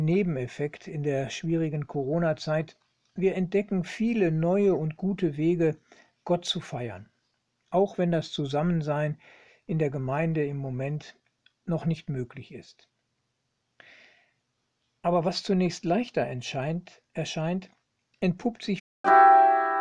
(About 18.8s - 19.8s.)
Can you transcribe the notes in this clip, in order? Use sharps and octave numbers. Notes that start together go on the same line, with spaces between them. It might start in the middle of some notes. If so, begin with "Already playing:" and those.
E4 F#4 G4 G5